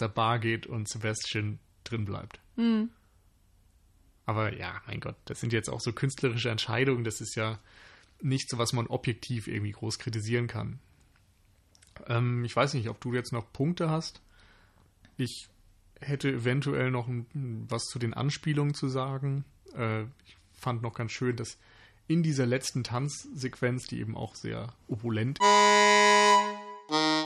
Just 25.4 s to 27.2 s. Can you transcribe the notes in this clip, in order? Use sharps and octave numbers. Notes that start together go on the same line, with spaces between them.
G#3 B5
D#3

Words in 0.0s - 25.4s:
der Bar geht und Sebastian drin bleibt. Mhm. Aber ja, mein Gott, das sind jetzt auch so künstlerische Entscheidungen. Das ist ja nicht so, was man objektiv irgendwie groß kritisieren kann. Ähm, ich weiß nicht, ob du jetzt noch Punkte hast. Ich hätte eventuell noch was zu den Anspielungen zu sagen. Äh, ich fand noch ganz schön, dass in dieser letzten Tanzsequenz, die eben auch sehr opulent